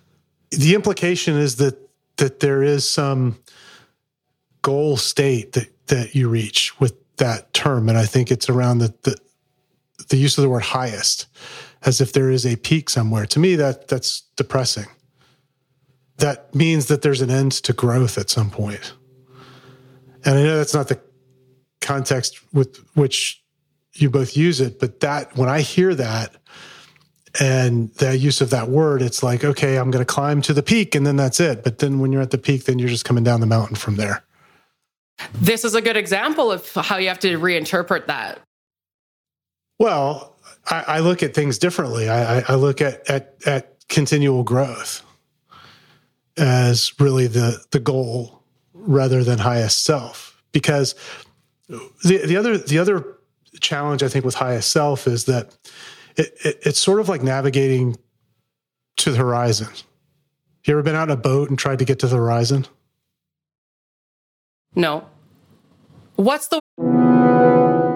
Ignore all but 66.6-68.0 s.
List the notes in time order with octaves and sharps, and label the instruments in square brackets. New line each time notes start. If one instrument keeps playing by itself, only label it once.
[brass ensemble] D#2 C#3 E3 F3 B3